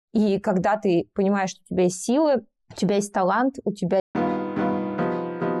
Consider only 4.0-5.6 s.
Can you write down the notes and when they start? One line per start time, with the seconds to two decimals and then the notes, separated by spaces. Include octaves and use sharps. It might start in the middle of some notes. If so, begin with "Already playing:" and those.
4.15 G2 D#3 B3 F4
4.56 G2 D#3 B3 F4
4.98 C3 F3 B3 D#4
5.40 C3 F3 B3 D#4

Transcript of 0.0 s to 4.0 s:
И когда ты понимаешь, что у тебя есть силы, у тебя есть талант, у тебя